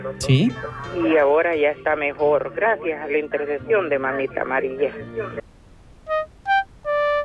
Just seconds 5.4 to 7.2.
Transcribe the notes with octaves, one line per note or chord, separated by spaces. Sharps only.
D#5
G5
D5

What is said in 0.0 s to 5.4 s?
Sí. Y ahora ya está mejor, gracias a la intercesión de Mamita María.